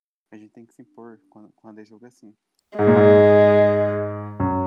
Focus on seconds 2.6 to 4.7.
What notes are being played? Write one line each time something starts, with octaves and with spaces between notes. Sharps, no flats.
G#2 G#3
A#2
G#2
F#2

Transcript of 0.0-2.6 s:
a gente tem que se impor quando, quando é jogo assim.